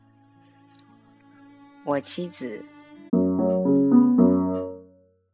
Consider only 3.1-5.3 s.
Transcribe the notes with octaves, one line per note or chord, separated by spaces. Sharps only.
F#2
F#3
C#3
B3
F#2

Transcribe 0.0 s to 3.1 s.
我妻子。